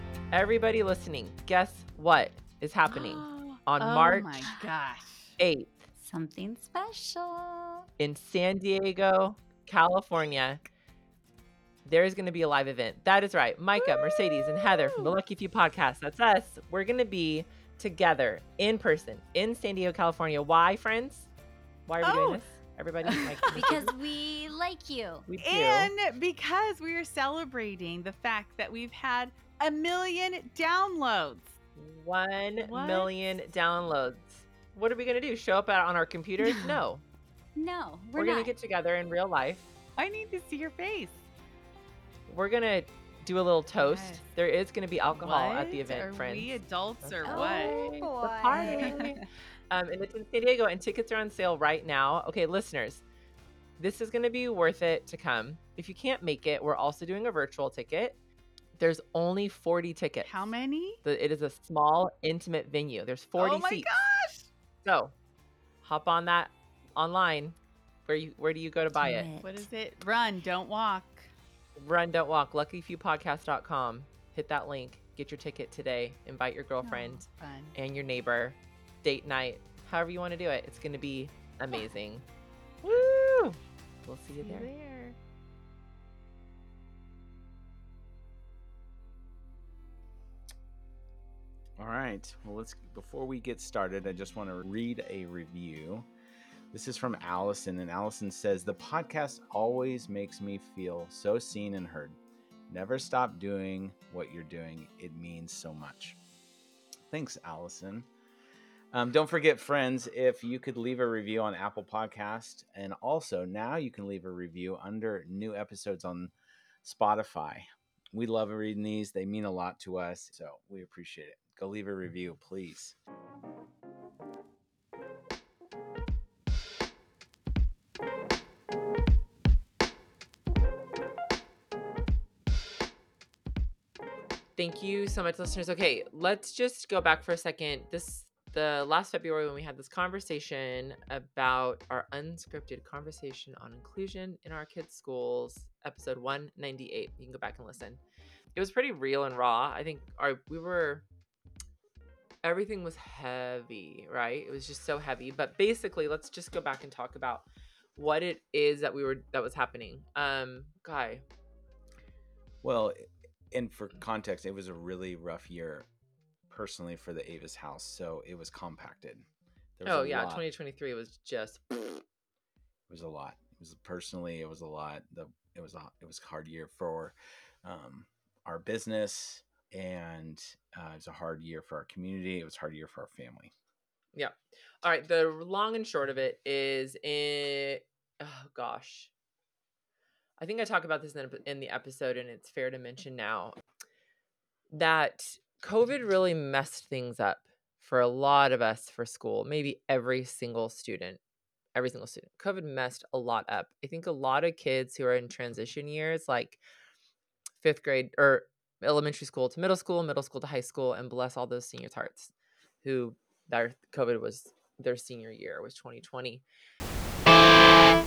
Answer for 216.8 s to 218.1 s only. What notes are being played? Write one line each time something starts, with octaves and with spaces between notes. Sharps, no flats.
E3 E4 A4 C5 D6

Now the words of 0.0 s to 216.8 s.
everybody listening, guess what is happening on oh March my gosh. 8th Something special. in San Diego, California? There's going to be a live event. That is right. Micah, Mercedes, and Heather from the Lucky Few podcast. That's us. We're going to be together in person in San Diego, California. Why, friends? Why are we Oh. doing this? Everybody, Micah, Because we like you. we do. And because we are celebrating the fact that we've had a million downloads. One What? million downloads. What are we going to do? Show up on our computers? No. No, we're, We're, going to not. get together in real life. I need to see your face. We're going to do a little toast. Yes. There is going to be alcohol at the What? event, Are friends. we adults or Oh, what? The boy. um, and it's in San Diego, and tickets are on sale right now. Okay, listeners, this is going to be worth it to come. If you can't make it, we're also doing a virtual ticket. There's only 40 tickets. How many? The, it is a small, intimate venue. There's 40 seats. oh my seats. gosh. So, hop on that online. Where you where do you go to buy Do it? What is it? Run, don't walk. Run, don't walk. LuckyFewPodcast.com. Hit that link. Get your ticket today. Invite your girlfriend Oh, and your neighbor. Date night. However you want to do it. It's going to be amazing. Woo! We'll see you See there. there. All right. Well, let's before we get started, I just want to read a review. This is from Allison, and Allison says the podcast always makes me feel so seen and heard. Never stop doing what you're doing. It means so much. Thanks, Allison. Um, don't forget, friends, if you could leave a review on Apple Podcast, and also now you can leave a review under new episodes on Spotify. We love reading these; they mean a lot to us, so we appreciate it. Go leave a review, please. Thank you so much, listeners. Okay, let's just go back for a second. This the last February when we had this conversation about our unscripted conversation on inclusion in our kids' schools, episode 198. You can go back and listen. It was pretty real and raw. I think our we were everything was heavy, right? It was just so heavy. But basically, let's just go back and talk about what it is that we were that was happening. Um, guy. Well, and for context, it was a really rough year personally for the Avis house, so it was compacted. There was Oh yeah, lot. 2023 was just It was a lot. It was personally, it was a lot. The it was a it was a hard year for um, our business, and uh, it was a hard year for our community. It was a hard year for our family. Yeah. All right. The long and short of it is in, oh gosh. I think I talk about this in, in the episode, and it's fair to mention now that COVID really messed things up for a lot of us for school, maybe every single student. Every single student. COVID messed a lot up. I think a lot of kids who are in transition years, like fifth grade or elementary school to middle school, middle school to high school, and bless all those seniors' hearts who their COVID was their senior year was 2020